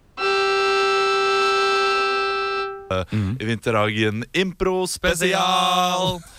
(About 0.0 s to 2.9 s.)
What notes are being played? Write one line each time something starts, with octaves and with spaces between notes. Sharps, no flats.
G4 E6